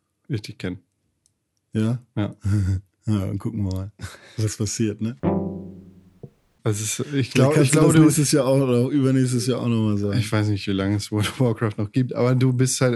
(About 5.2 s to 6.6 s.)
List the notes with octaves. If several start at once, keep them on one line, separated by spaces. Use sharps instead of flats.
F#2 E3 F3 G3